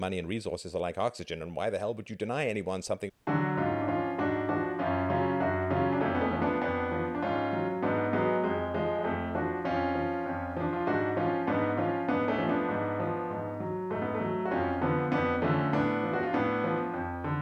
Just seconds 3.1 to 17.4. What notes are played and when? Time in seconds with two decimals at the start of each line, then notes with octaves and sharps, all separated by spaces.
3.27 D3 F#3 D4 F#4
3.57 G#2 C#4 F4
3.81 D4
3.88 F3 C#4 F4
4.18 G#2 D4 F#4
4.49 F3 D4 F#4
4.79 F#2 C#4 F4
5.09 C#3 F#3 C#4 F4
5.40 F#2 D4 F#4
5.70 C#3 F#3 C#4 F4
5.93 D4
6.01 F2 A3 C#4
6.15 B3
6.21 A3 C#4
6.31 F3
6.42 B3 D4
6.61 F2 B3 D4
6.91 F3
7.15 D4
7.22 G#2 C#4 F4
7.53 F#3
7.82 G#2 B3 D4
8.13 F#3 G#3 B3
8.44 F2 G#3
8.74 F3 G#3
8.99 G#3
9.04 F2 A3
9.35 F3 D4 F#4
9.65 F2 C#4 F4
9.95 F3
10.26 F2
10.57 F3 D4
10.73 F4
10.87 G#2 D4 F#4
11.17 F3 C#4 F4
11.47 G#2 B3 D4
11.77 F3 C#4 F4
12.08 G#2 B3 D4
12.28 A3 C#4
12.38 F3
12.49 B3 D4
12.69 G#2
13.00 F3
13.30 G#2
13.60 F#3
13.90 G#2 A3
14.02 B3
14.15 A3
14.21 F#3
14.45 F#4
14.51 F2 C#4 F4
14.81 D3 F3 B3 D4
15.11 F2 B3 D4
15.42 D3 F3 A3 C#4
15.73 A2 B3 D4
16.03 F3
16.13 F#4
16.23 F4
16.33 A2 B3 D4
16.64 F3
16.94 F2
17.24 D3